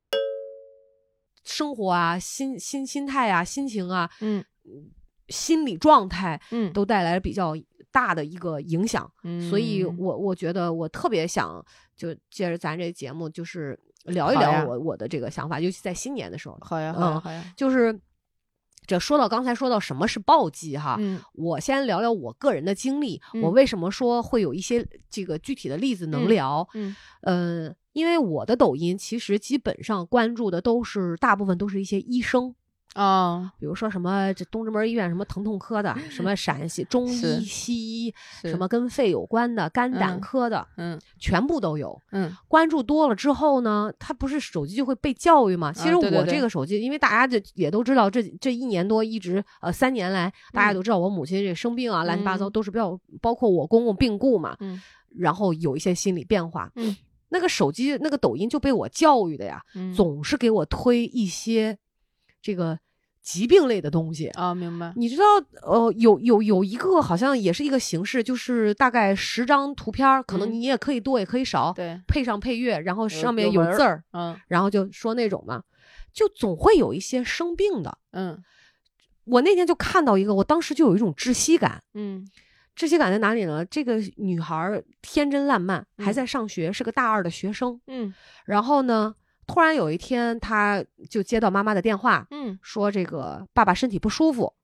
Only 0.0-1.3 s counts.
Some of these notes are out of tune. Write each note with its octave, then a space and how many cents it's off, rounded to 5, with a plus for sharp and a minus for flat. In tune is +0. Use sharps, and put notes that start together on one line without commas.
A4 +35 C#5 -15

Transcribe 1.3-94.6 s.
生活啊、心心心态啊、心情啊、嗯。心理状态嗯。都带来了比较大的一个影响。嗯，所以。我我觉得我特别想就借着咱这节目，就是聊一聊我我的这个想法，尤其在新年的时候，好呀好呀嗯好呀，就是这说到刚才说到什么是暴击哈，嗯我先聊聊我个人的经历，嗯我为什么说会有一些这个具体的例子能嗯聊？嗯嗯，因为我的抖音其实基本上关注的都是大部分都是一些医生。啊比如说什么这东直门医院什么疼痛科的， 什么陕西中医、西医，什么跟肺有关的、肝胆嗯科的，嗯全部都有。嗯。关注多了之后呢，他不是手机就会被教育吗？其实我这个手机，因为大家这也都知道，这这一年多一直呃三年来，大家都知道我母亲这生病啊，乱七八糟嗯都是比较，包括我公公病故嘛，嗯。然后有一些心理变化。嗯，那个手机那个抖音就被我教育的呀，嗯，总是给我推一些这个疾病类的东西。啊明白，你知道，呃，有有有一个好像也是一个形式，就是大概十张图片，可能嗯你也可以多，也可以少，对，配上配乐，然后上面有字儿，嗯然后就说那种嘛，就总会有一些生病的。嗯我那天就看到一个，我当时就有一种窒息感。嗯窒息感在哪里呢？这个女孩天真烂漫，嗯还在上学，是个大二的学生。嗯然后呢，突然有一天，他就接到妈妈的电话，嗯说这个爸爸身体不舒服。